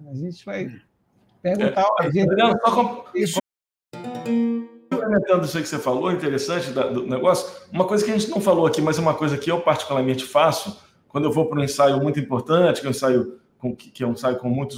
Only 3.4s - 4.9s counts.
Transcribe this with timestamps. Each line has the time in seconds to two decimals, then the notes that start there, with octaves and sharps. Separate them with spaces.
3.93 F3
4.04 B3
4.15 E3
4.26 A#3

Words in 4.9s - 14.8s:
complementando isso aí que você falou, interessante da, do negócio, uma coisa que a gente não falou aqui, mas é uma coisa que eu particularmente faço, quando eu vou para um ensaio muito importante, que é um ensaio com, que é um ensaio com muitos